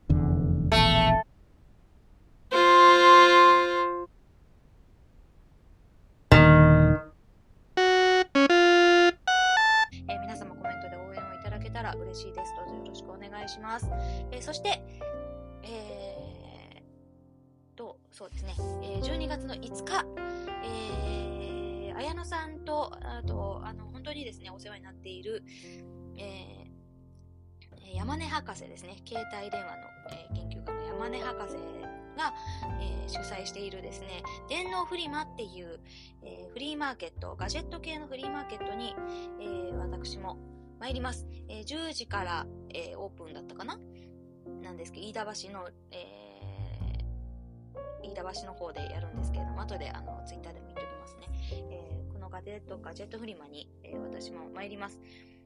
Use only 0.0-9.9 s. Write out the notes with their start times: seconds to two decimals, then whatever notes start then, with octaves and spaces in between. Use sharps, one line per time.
0.10 F1 E2 D3
0.72 E1 A#1 E2 A3
2.53 F4 C5
6.32 D#1 D#2 D3 D#3
7.77 F#4
8.35 C#4
8.50 F4
9.28 F#5
9.57 A5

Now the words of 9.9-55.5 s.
えー、皆様コメントで応援をいただけたら嬉しいです。どうぞよろしくお願いします。えそして、えー、と、そうですね、え12月の5日、え綾野さんと、あと、あの、本当にですね、お世話になっている、えー山根博士ですね、携帯電話の、えー、研究家の山根博士が、えー、主催しているですね、電脳フリマっていう、えー、フリーマーケット、ガジェット系のフリーマーケットに、え私も参ります。え10時から、えオープンだったかな？なんですけど、飯田橋の、え飯田橋の方でやるんですけれども、後であのツイッターでも言っておきますね。えこのガジェット、ガジェットフリマに、え私も参ります。